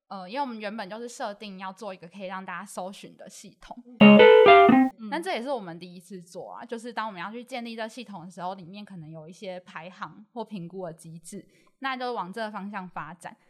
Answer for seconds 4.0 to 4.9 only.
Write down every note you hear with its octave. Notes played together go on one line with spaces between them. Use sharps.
G#3 C#5 D#5
A4 B4
G4 F5
B3 C4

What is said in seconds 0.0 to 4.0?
呃，因为我们原本就是设定要做一个可以让大家搜寻的系统，